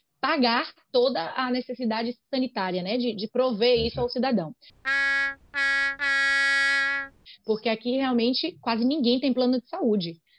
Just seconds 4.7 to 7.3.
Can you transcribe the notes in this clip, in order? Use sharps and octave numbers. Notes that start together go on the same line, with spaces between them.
C#4
C#4
C#4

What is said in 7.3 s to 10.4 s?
porque aqui realmente quase ninguém tem plano de saúde.